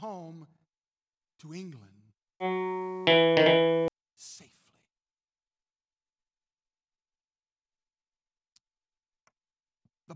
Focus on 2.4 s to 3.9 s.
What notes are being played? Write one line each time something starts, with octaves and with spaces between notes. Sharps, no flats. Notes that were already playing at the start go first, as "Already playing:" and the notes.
Already playing: F#3
E3
D#3
E3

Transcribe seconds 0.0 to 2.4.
home to England